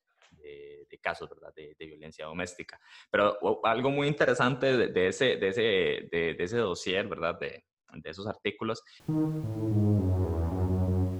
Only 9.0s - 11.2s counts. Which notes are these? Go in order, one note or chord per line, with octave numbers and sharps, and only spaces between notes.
D#3
A2
G#2
F#2
E2
F#2
F#2
F#2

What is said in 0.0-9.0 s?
de, casos ¿verdad? De, violencia doméstica. Pero algo muy interesante de, ese, de, ese, de, ese dossier, ¿verdad? De, de esos artículos,